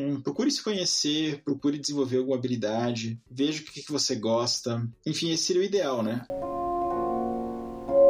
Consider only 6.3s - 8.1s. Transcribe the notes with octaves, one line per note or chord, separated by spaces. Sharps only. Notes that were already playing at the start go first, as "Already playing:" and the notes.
Already playing: C#3 F#3 D#4
F4
F4
A#2 F3 F#4
C#3 F#3 F4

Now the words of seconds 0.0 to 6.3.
procure se conhecer, procure desenvolver alguma habilidade, veja o que, que você gosta. Enfim, esse seria o ideal, né?